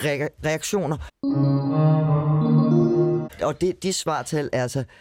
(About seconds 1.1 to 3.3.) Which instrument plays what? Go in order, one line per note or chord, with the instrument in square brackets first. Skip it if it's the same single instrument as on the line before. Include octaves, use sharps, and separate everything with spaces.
[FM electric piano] C#4
[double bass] C#3 [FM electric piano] D#4
[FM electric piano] C#4
C#4
[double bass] D#3
D#3
[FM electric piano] A#3
C#4
C#4
F4
[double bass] D#3 [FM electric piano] F4